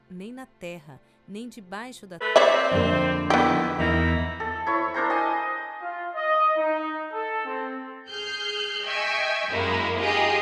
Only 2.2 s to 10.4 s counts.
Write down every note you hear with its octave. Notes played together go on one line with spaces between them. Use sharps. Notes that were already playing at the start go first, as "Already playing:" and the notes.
A3 B4
C4 C#5 D5 E5
F2 D3 A#3
E2 D#3 B3 E4 G4
E2 A#3 D#4 E4
A4
E4 C#5 C#6
D4 A#4 C5 A#5
D#5 G#5 A5
F4
D#5
D#4
A4
C4
G#4 F6 G6
D#5 E5 G5 G#5 C#6
F#2 G#3 A#3 E4
D#4 F4 G4 G#4 D#5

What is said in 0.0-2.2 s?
nem na terra, nem debaixo da